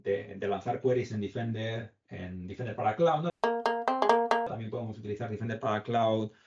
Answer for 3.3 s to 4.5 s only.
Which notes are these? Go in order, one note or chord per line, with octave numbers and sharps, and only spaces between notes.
A#3
A#3
C4
G#3
A#3
A#3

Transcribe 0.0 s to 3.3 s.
lanzar queries en Defender, en Defender para Cloud.